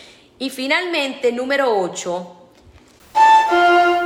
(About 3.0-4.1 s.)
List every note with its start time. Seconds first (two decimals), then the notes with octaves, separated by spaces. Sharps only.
3.17 A5
3.50 F4